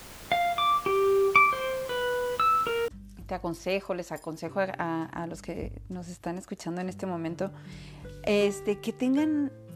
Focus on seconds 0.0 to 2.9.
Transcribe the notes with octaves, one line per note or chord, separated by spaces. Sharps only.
F5
D6
G4
D6
C5
B4
E6
A#4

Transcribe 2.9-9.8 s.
te aconsejo, les aconsejo a, a los que nos están escuchando en este momento, este, que tengan